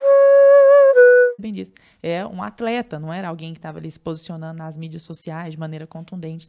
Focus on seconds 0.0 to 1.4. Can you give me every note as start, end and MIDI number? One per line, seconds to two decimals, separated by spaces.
0.02 0.94 73
0.95 1.23 71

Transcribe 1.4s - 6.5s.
bem disse, é um atleta, não era alguém que estava ali se posicionando nas mídias sociais de maneira contundente,